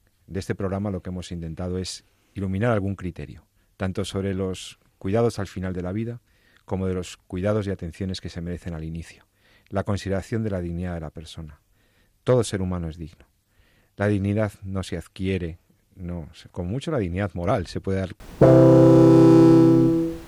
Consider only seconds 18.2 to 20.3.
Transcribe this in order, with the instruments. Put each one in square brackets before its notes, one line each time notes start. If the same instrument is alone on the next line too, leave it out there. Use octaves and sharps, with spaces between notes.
[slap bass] C3 [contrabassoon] E3